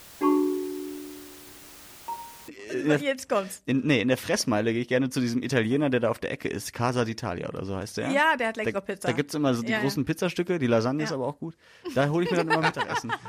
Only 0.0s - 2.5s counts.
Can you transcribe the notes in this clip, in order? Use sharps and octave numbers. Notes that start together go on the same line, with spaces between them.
D4 F#4 G#4 A5 B5 C#6
A#5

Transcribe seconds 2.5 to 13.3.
in der, Jetzt kommt's. in, nee, in der Fressmeile gehe ich gerne zu diesem Italiener, der da auf der Ecke ist. Casa d'Italia oder so heißt der. Ja, der hat leckere da, Pizza. Da gibt's immer so die Ja, ja. großen Pizzastücke, die Lasagne ist Ja. aber auch gut. Da hole ich mir dann immer Mittagessen.